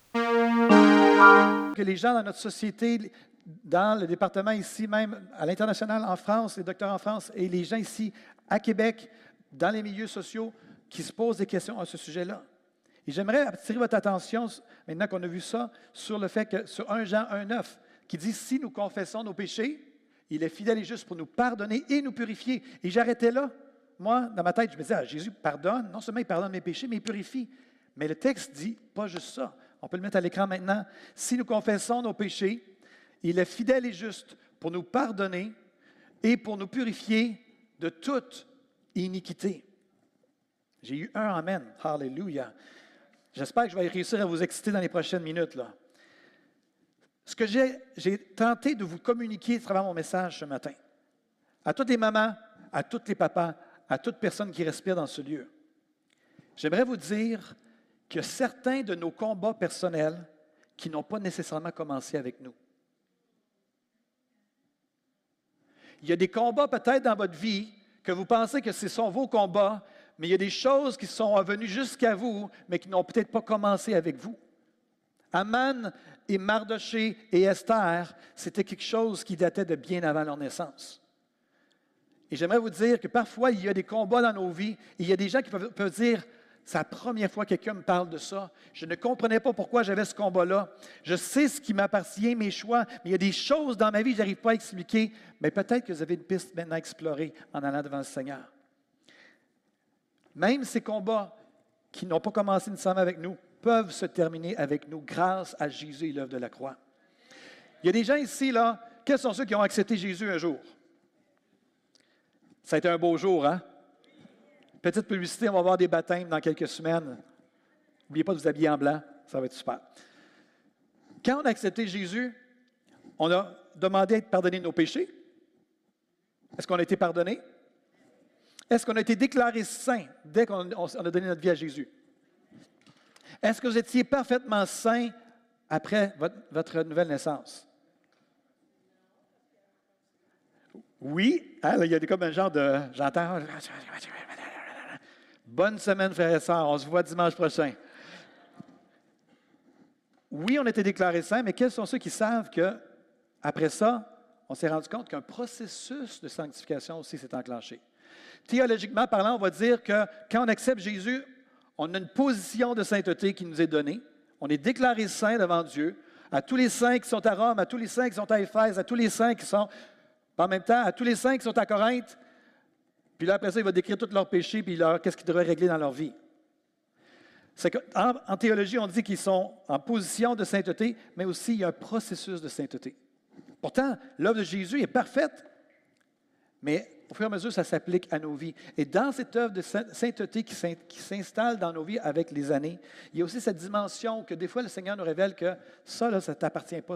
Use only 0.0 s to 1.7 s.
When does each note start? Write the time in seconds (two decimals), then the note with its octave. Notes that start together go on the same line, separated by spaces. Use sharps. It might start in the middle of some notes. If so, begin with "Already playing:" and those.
0.14 A#3
0.69 G#3 D4 A#4 G5
1.18 B5 D6 F6